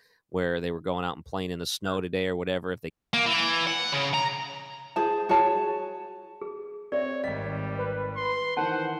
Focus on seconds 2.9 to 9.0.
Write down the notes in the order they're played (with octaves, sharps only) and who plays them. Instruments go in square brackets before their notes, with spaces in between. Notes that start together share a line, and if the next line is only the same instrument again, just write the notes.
[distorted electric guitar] A#3
E3
F#5
C#3
A#5
[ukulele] G#4 C5 A5
F#4 G#4 C#5 A5
[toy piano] G#4
[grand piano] C4 [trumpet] C#5 [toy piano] D5 E5
[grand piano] G#1 B6 [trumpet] G3 [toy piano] D#5
[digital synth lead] B4
[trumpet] C6
[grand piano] D#3 E3 [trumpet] C5 [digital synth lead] F#5 [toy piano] A5